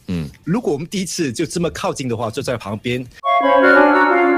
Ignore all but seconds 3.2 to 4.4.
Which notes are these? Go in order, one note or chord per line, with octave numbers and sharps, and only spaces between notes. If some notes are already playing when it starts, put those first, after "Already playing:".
C#5 E5 F5 C#6
C#4 C5 C#5 B5
F#4 D5 F6
D4 G#5
F#4 A#5 E6
C#4 F4 F5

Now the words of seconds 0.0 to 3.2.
嗯，如果我们第一次就这么靠近的话，坐在旁边，